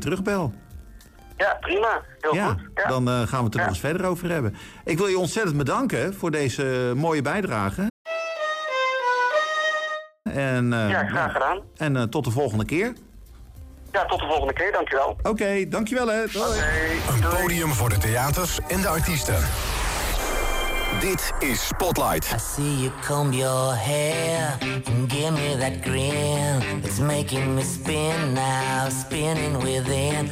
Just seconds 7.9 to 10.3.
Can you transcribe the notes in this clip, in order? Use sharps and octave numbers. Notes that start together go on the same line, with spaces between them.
E5
D#5
C5
B4
D#5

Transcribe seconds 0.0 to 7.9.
terugbel. Ja, prima. Heel ja, goed. Ja. Dan uh, gaan we het er nog eens verder over hebben. Ik wil je ontzettend bedanken voor deze mooie bijdrage.